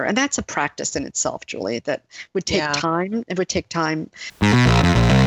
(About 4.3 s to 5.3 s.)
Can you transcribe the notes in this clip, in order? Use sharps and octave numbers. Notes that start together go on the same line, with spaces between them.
G#2
B2
A#1
F2
A#1
C2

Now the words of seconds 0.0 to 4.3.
And that's a practice in itself, Julie, that would take Yeah. time. It would take time